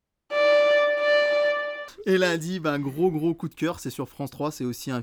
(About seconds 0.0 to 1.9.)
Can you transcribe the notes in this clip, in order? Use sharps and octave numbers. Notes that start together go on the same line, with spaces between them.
D5
D5